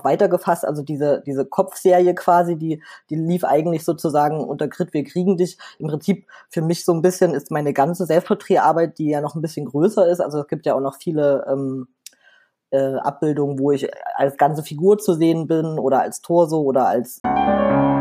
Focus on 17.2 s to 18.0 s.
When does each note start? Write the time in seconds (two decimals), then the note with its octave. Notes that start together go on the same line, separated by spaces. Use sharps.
17.24 C#2 F#5
17.36 G5
17.47 G#3 D5
17.58 C#5
17.70 C#3